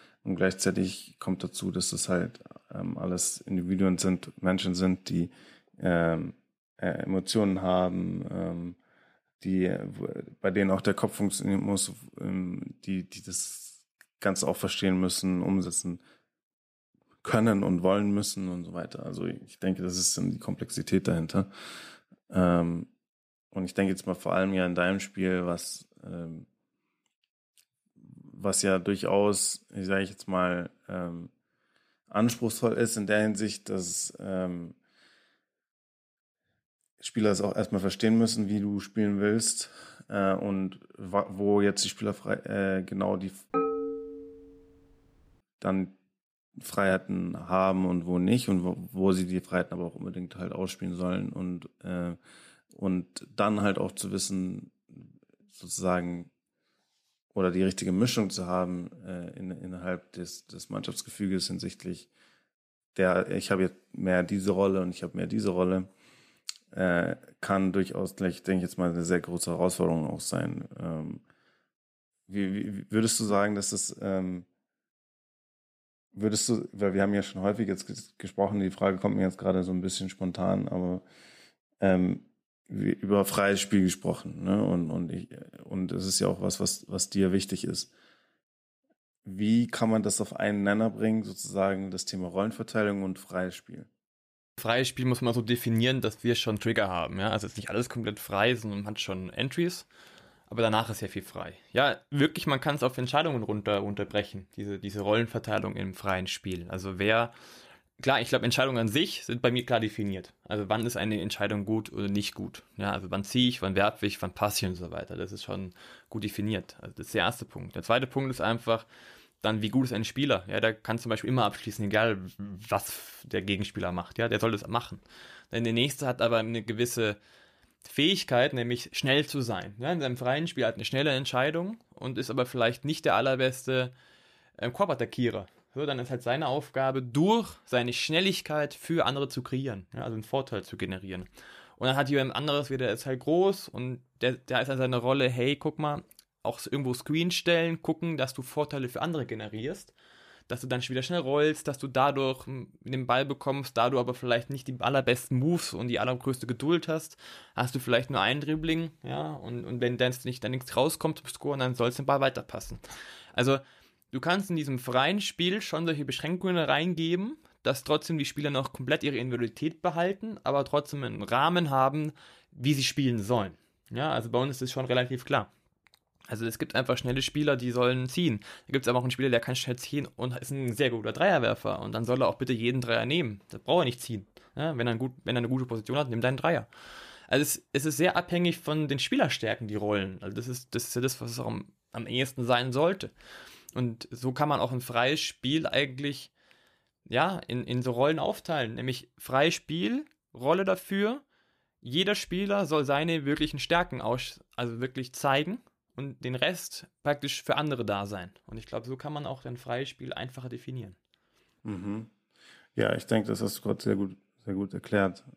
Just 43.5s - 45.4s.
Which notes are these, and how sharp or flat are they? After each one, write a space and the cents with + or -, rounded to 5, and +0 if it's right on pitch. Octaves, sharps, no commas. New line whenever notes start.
C#4 +0 A4 +35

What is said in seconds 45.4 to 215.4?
dann Freiheiten haben und wo nicht und wo, wo sie die Freiheiten aber auch unbedingt halt ausspielen sollen und äh, und dann halt auch zu wissen sozusagen oder die richtige Mischung zu haben äh, in, innerhalb des, des Mannschaftsgefüges hinsichtlich der ich habe jetzt mehr diese Rolle und ich habe mehr diese Rolle äh, kann durchaus gleich, denke ich jetzt mal, eine sehr große Herausforderung auch sein. Ähm, wie, wie würdest du sagen, dass es ähm, würdest du, weil wir haben ja schon häufig jetzt gesprochen, die Frage kommt mir jetzt gerade so ein bisschen spontan, aber ähm, über freies Spiel gesprochen, ne? Und und ich und es ist ja auch was, was was dir wichtig ist. Wie kann man das auf einen Nenner bringen, sozusagen das Thema Rollenverteilung und freies Spiel? Freies Spiel muss man so definieren, dass wir schon Trigger haben. Ja? Also ist nicht alles komplett frei, sondern man hat schon Entries. Aber danach ist ja viel frei. Ja, wirklich, man kann es auf Entscheidungen runter, unterbrechen, diese, diese Rollenverteilung im freien Spiel. Also wer, klar, ich glaube, Entscheidungen an sich sind bei mir klar definiert. Also wann ist eine Entscheidung gut oder nicht gut. Ja, also wann ziehe ich, wann werfe ich, wann passe ich und so weiter. Das ist schon gut definiert. Also das ist der erste Punkt. Der zweite Punkt ist einfach, dann wie gut ist ein Spieler. Ja, der kann zum Beispiel immer abschließen, egal was der Gegenspieler macht. Ja, der soll das machen. Denn der nächste hat aber eine gewisse Fähigkeit, nämlich schnell zu sein. Ja, in seinem freien Spiel hat eine schnelle Entscheidung und ist aber vielleicht nicht der allerbeste äh, Korbattackierer. So, dann ist halt seine Aufgabe, durch seine Schnelligkeit für andere zu kreieren, ja, also einen Vorteil zu generieren. Und dann hat jemand anderes wieder, der ist halt groß und der, der ist an seiner Rolle, hey, guck mal, auch irgendwo Screen stellen, gucken, dass du Vorteile für andere generierst, dass du dann wieder schnell rollst, dass du dadurch den Ball bekommst, da du aber vielleicht nicht die allerbesten Moves und die allergrößte Geduld hast, hast du vielleicht nur ein Dribbling, ja, und, und wenn dann nicht dann nichts rauskommt zum Scoren, dann soll es den Ball weiterpassen. Also, du kannst in diesem freien Spiel schon solche Beschränkungen reingeben, dass trotzdem die Spieler noch komplett ihre Individualität behalten, aber trotzdem einen Rahmen haben, wie sie spielen sollen. Ja, also bei uns ist es schon relativ klar. Also es gibt einfach schnelle Spieler, die sollen ziehen. Da gibt es aber auch einen Spieler, der kann schnell ziehen und ist ein sehr guter Dreierwerfer. Und dann soll er auch bitte jeden Dreier nehmen. Das braucht er nicht ziehen. Ja, wenn, er gut, wenn er eine gute Position hat, nimm deinen Dreier. Also es, es ist sehr abhängig von den Spielerstärken, die Rollen. Also das ist, das ist ja das, was es auch am, am ehesten sein sollte. Und so kann man auch ein freies Spiel eigentlich ja, in, in so Rollen aufteilen. Nämlich freies Spiel, Rolle dafür. Jeder Spieler soll seine wirklichen Stärken aus, also wirklich zeigen und den Rest praktisch für andere da sein. Und ich glaube, so kann man auch ein freies Spiel einfacher definieren. Mhm. Ja, ich denke, das hast du gerade sehr gut, sehr gut erklärt.